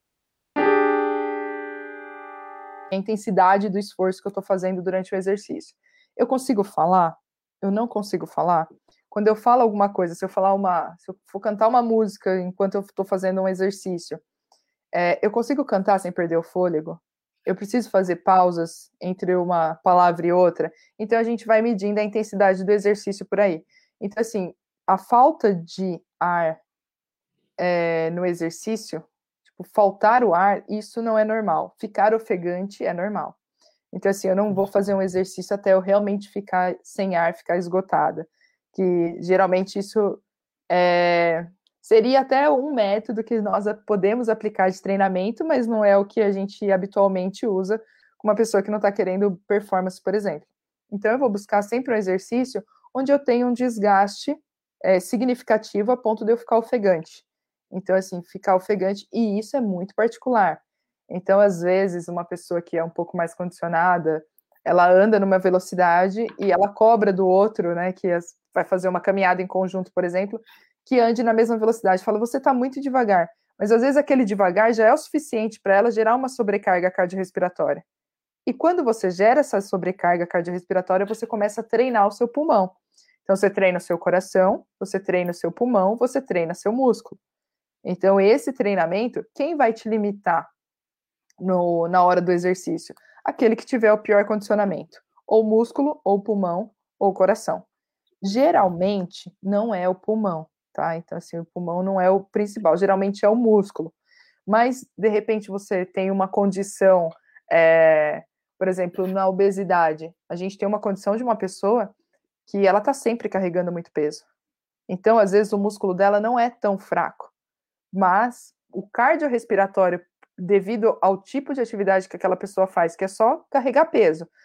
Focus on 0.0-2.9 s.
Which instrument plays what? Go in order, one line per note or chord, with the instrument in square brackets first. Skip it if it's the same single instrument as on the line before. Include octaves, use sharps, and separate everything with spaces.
[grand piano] D4 G4 G#4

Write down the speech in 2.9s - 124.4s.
a intensidade do esforço que eu estou fazendo durante o exercício, eu consigo falar? Eu não consigo falar? Quando eu falo alguma coisa, se eu falar uma, se eu for cantar uma música enquanto eu estou fazendo um exercício, é, eu consigo cantar sem perder o fôlego? Eu preciso fazer pausas entre uma palavra e outra? Então a gente vai medindo a intensidade do exercício por aí. Então, assim, a falta de ar é, no exercício, tipo, faltar o ar, isso não é normal. Ficar ofegante é normal. Então, assim, eu não vou fazer um exercício até eu realmente ficar sem ar, ficar esgotada. Que geralmente isso é, seria até um método que nós podemos aplicar de treinamento, mas não é o que a gente habitualmente usa com uma pessoa que não está querendo performance, por exemplo. Então, eu vou buscar sempre um exercício onde eu tenho um desgaste é, significativo a ponto de eu ficar ofegante. Então, assim, ficar ofegante, e isso é muito particular. Então, às vezes, uma pessoa que é um pouco mais condicionada, ela anda numa velocidade e ela cobra do outro, né, que vai fazer uma caminhada em conjunto, por exemplo, que ande na mesma velocidade. Fala, você está muito devagar. Mas às vezes aquele devagar já é o suficiente para ela gerar uma sobrecarga cardiorrespiratória. E quando você gera essa sobrecarga cardiorrespiratória, você começa a treinar o seu pulmão. Então, você treina o seu coração, você treina o seu pulmão, você treina seu músculo. Então, esse treinamento, quem vai te limitar no, na hora do exercício? Aquele que tiver o pior condicionamento, ou músculo, ou pulmão, ou coração. Geralmente, não é o pulmão, tá? Então, assim, o pulmão não é o principal, geralmente é o músculo. Mas, de repente, você tem uma condição, é, por exemplo, na obesidade, a gente tem uma condição de uma pessoa que ela está sempre carregando muito peso. Então, às vezes, o músculo dela não é tão fraco, mas o cardiorrespiratório, devido ao tipo de atividade que aquela pessoa faz, que é só carregar peso,